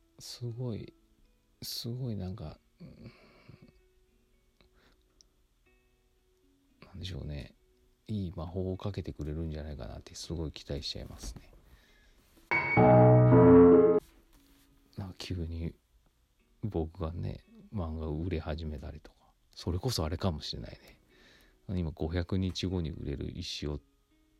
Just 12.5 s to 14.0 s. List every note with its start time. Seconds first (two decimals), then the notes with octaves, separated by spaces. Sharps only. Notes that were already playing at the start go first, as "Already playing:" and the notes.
12.51 C#7
12.77 B1
13.31 F2
13.72 G#4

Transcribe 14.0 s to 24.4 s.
なんか急に僕がね漫画を売れ始めたりとかそれこそあれかもしれないね 今500日後に売れる石を